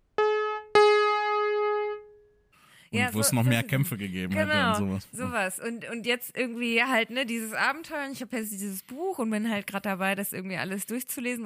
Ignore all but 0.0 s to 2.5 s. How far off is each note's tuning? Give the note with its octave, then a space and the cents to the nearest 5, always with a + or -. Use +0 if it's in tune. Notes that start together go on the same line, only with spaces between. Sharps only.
G#4 +40
G#4 +10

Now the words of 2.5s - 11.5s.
Und Ja, wo es so- noch so mehr Kämpfe gegeben Genau, hätte und sowas. sowas. Und, und jetzt irgendwie halt, ne, dieses Abenteuer. und Ich habe jetzt dieses Buch und bin halt gerade dabei, das irgendwie alles durchzulesen